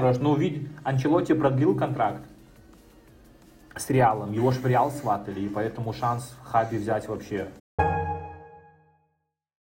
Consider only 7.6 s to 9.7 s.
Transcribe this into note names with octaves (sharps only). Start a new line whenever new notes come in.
F2 D#3 G#5